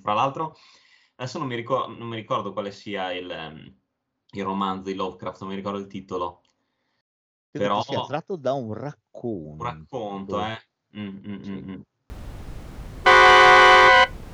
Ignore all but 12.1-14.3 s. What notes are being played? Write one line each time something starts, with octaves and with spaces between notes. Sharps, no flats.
F#4 G#4 C5 F#5 B5 D6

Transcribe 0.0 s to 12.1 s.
Fra l'altro, adesso non mi ricordo, non mi ricordo quale sia il, il romanzo di Lovecraft, non mi ricordo il titolo. Credo Però- sia tratto da un racconto. Un racconto, eh. Mm, mm, mm, mm.